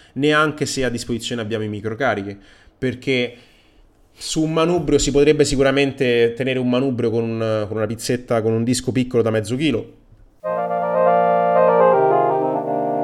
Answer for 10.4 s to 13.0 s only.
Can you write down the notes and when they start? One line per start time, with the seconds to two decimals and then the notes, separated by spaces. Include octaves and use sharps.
10.44 A#2 F3 C5 D#5
10.57 D5 F5
10.69 D5 F5
10.82 A#4 D5
10.94 C5 D#5
11.06 D5 F5
11.55 C5 D#5
11.67 A#4 D5
11.79 G#4 C5
11.92 C3 D#3 G4 A#4
12.10 F4 G#4
12.29 D#4 G4
12.41 C4 D#4
12.53 A#3 D4
12.66 A#3 D4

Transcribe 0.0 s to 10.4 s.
neanche se a disposizione abbiamo i microcarichi, perché su un manubrio si potrebbe sicuramente tenere un manubrio con, un, con una pizzetta, con un disco piccolo da mezzo chilo,